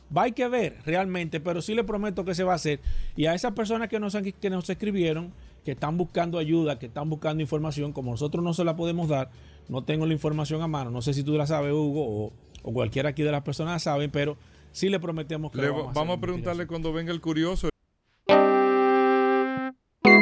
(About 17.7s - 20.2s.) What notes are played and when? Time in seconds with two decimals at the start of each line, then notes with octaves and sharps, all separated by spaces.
18.29 G3 C4 D4 G4 D#5
20.05 G#3 B3 E4 F#4 C7